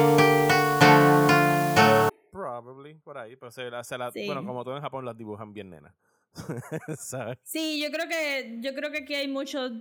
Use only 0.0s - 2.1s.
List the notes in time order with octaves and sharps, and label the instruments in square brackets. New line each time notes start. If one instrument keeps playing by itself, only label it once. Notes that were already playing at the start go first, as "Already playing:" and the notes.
Already playing: [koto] D3 A#3
G4
F#4
D3 F3 A3 F#4
F4
A2 F#3 A3 F#4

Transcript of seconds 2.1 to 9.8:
Probably, por ahí, pero se la, se la- Sí. bueno, como todo en Japón las dibujan bien nenas. ¿Sabes? Sí, yo creo que yo creo que aquí hay muchos